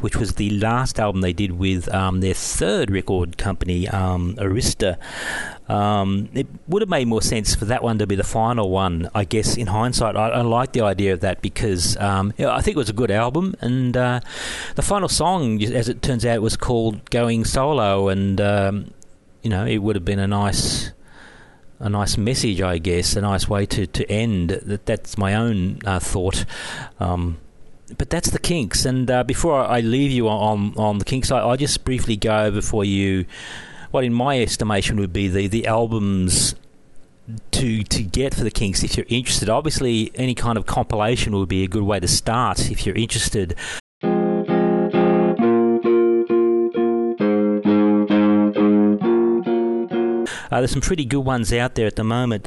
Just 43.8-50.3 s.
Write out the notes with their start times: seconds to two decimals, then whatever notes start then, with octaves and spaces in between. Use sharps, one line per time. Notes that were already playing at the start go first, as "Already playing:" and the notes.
44.03 F3 G#3 C4
44.48 F3 G#3 C4
44.93 F3 G#3 C4
45.39 A#3 F4 A#4
45.84 A#3 F4 A#4
46.30 A#3 F4 A#4
46.74 A#3 F4 A#4
47.20 G#3 D#4 G#4 C5
47.65 G#3 D#4 G#4 C5
48.10 G#3 D#4 G#4 C5
48.56 G#3 D#4 G#4 C5
49.01 F#3 A#3 F4
49.46 F#3 A#3 F4
49.91 F#3 A#3 F4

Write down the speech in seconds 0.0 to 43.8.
which was the last album they did with um, their third record company, um, Arista. Um, it would have made more sense for that one to be the final one. I guess in hindsight, I, I like the idea of that because um, I think it was a good album, and uh, the final song, as it turns out, was called "Going Solo," and um, you know it would have been a nice. A nice message, I guess, a nice way to, to end. That that's my own uh, thought. Um, but that's the Kinks. And uh, before I leave you on on the Kinks, I, I'll just briefly go before you what in my estimation would be the, the albums to to get for the Kinks if you're interested. Obviously, any kind of compilation would be a good way to start if you're interested.